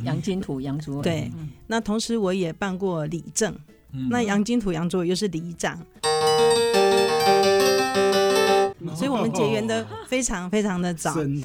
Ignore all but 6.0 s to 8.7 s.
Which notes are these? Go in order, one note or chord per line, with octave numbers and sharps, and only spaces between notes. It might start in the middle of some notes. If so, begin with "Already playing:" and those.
D#3 A#5
D#3
B5
A#3
A#5
A#3
G3 A5
A#3
A5
D#3
G5
G3
G3 D5
C4 C#5
C5
C4
G3
G3 B4
C4
A4
G3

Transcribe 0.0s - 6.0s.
杨金土杨祖伟，对。那同时我也办过里政，那杨金土杨祖伟又是里长，